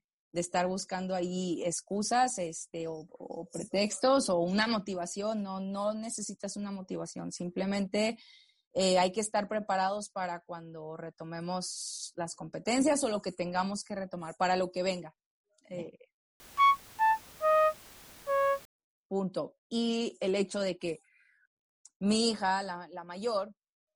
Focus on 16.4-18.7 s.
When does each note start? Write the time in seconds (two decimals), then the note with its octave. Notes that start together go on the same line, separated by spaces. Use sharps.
16.59 C#6
17.00 A5
17.43 D#5
18.28 C#5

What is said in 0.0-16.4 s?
de estar buscando ahí excusas, este, o, o, pretextos o una motivación. No, no necesitas una motivación, simplemente eh, hay que estar preparados para cuando retomemos las competencias o lo que tengamos que retomar, para lo que venga. Eh,